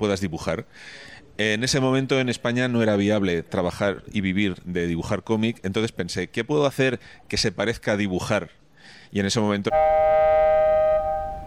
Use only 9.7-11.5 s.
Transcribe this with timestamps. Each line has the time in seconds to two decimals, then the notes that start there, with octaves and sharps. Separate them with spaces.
9.72 D#5 G5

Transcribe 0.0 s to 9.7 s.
puedas dibujar. En ese momento en España no era viable trabajar y vivir de dibujar cómic, entonces pensé, ¿qué puedo hacer que se parezca a dibujar? Y en ese momento